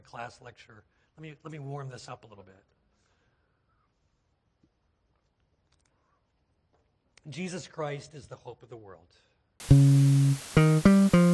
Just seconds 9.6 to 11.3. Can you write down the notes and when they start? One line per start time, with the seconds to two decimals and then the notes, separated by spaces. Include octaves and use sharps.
9.71 C#3
10.57 D#3
10.85 G3
11.13 F3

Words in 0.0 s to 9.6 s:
a class lecture. Let me, let me warm this up a little bit. Jesus Christ is the hope of the world.